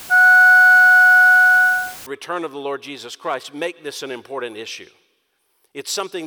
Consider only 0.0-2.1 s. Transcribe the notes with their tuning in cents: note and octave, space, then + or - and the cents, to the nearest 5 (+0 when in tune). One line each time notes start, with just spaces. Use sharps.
F#5 -10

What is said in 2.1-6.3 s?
return of the Lord Jesus Christ, make this an important issue. It's something